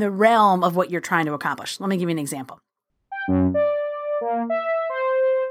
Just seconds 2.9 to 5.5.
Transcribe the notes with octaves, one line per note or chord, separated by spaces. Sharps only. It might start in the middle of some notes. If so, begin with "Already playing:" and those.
G5
F#2
D5
A#3
E5
C5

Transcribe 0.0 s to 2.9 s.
the realm of what you're trying to accomplish. Let me give you an example.